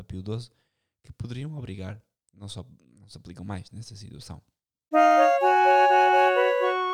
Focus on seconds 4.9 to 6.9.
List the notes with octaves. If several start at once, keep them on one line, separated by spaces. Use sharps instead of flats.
D#4 F5
C#5
F#4 G#5
C#5
F#4
C#5
B4
F#4 C#6